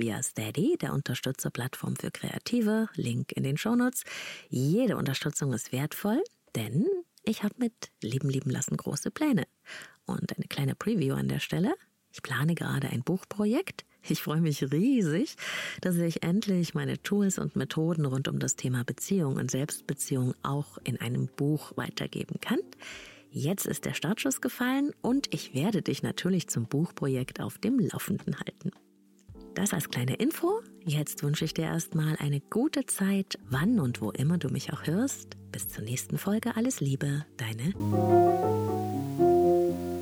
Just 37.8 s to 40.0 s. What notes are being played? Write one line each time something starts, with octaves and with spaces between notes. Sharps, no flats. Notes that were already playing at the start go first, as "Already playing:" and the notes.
Already playing: G#2
F3 F#4
F4
F3
F#4
G#2 A4
G#2 F#4
C#3
F2 F4
F3
F2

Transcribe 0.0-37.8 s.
via Steady, der Unterstützerplattform für Kreative, Link in den Shownotes. Jede Unterstützung ist wertvoll, denn ich habe mit Leben lieben lassen große Pläne. Und eine kleine Preview an der Stelle. Ich plane gerade ein Buchprojekt. Ich freue mich riesig, dass ich endlich meine Tools und Methoden rund um das Thema Beziehung und Selbstbeziehung auch in einem Buch weitergeben kann. Jetzt ist der Startschuss gefallen und ich werde dich natürlich zum Buchprojekt auf dem Laufenden halten. Das als kleine Info. Jetzt wünsche ich dir erstmal eine gute Zeit, wann und wo immer du mich auch hörst. Bis zur nächsten Folge. Alles Liebe, deine